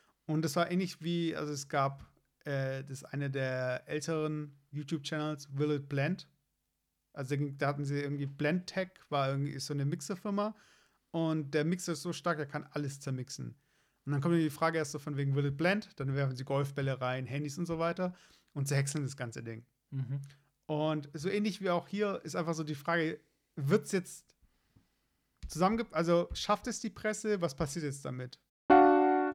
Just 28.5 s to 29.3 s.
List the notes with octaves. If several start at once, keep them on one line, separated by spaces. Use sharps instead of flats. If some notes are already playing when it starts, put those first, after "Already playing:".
D4 F#4 F5 F#5